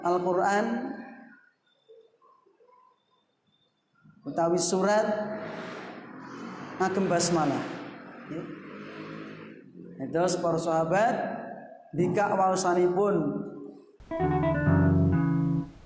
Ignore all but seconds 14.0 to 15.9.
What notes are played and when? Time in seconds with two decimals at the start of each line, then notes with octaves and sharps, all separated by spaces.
14.11 E4
14.20 E2 F#4
14.23 D3
14.31 F#4
14.43 E4
14.54 D4
14.66 F#2 C#3 E3
15.12 C#3 E3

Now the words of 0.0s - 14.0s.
Al-Qur'an utawi surat ngagem basmalah ya. Terus para sahabat bika waosanipun